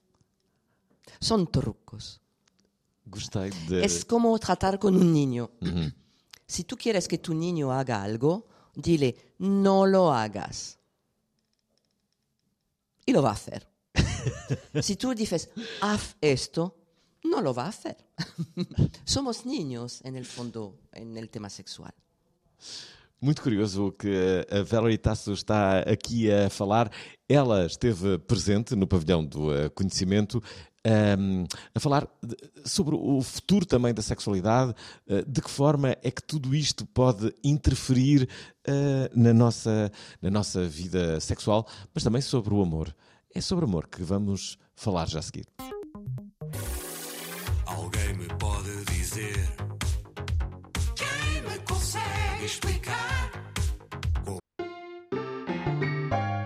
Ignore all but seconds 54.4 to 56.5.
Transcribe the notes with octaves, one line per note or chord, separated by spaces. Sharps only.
F4
C3 A4
E2 F3
D3 F4
C3 A#6 C#7
G#2 C#5 F5 G5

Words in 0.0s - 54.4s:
Son trucos. De. Es como tratar con un niño. Si tú quieres que tu niño haga algo, dile, no lo hagas. Y lo va a hacer. si tú dices, haz esto, no lo va a hacer. Somos niños, en el fondo, en el tema sexual. Muito curioso o que a Valerie Tasso está aqui a falar. Ela esteve presente no pavilhão do eh, conhecimento ehm, a falar de- sobre o futuro também da sexualidade, eh, de que forma é que tudo isto pode interferir eh, na, nossa, na nossa vida sexual, mas também sobre o amor. É sobre amor que vamos falar já a seguir. Alguém me pode dizer Quem me consegue explicar